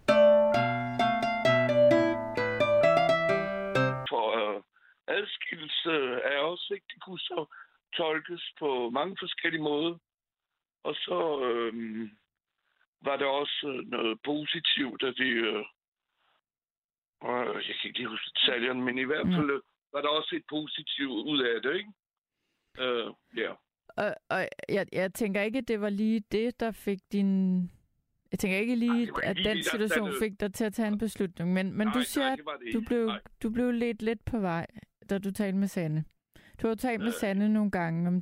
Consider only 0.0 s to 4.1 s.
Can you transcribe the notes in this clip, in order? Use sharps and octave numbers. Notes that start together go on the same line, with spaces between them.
A3 D5
B2 F5
A3 F5
F5
B2 E5
D5
A2 E4
A2 B4
D5
E3 E5
F5
E5
G3
C3 C5